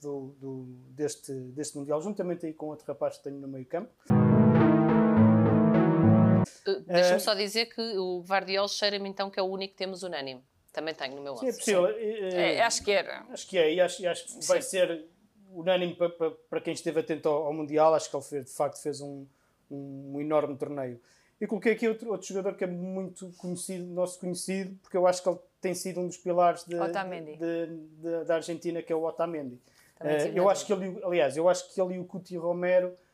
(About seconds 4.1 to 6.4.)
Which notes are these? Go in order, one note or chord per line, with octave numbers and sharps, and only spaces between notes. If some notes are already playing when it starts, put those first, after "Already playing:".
Already playing: G#2 B2 D#3
A3
E3
D#3 E4
E3 A3
A2 D#3
D#3 A3
F#3 E4
A2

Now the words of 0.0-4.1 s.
do, do- deste, deste Mundial, juntamente aí com outro rapaz que tenho no meio campo.